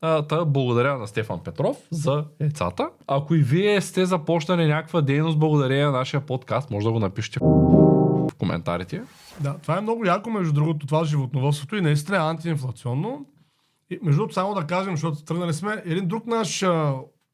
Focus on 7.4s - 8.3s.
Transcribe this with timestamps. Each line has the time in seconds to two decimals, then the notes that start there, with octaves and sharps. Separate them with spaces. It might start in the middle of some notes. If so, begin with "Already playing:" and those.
Already playing: E2 C3 D#3 F#3 C4
7.72 C3 D#3 F#3 C4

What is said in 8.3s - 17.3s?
в коментарите. Да, това е много яко, между другото, това животновъдството и наистина е антиинфлационно. И между другото, само да кажем, защото тръгнали сме, един друг наш а,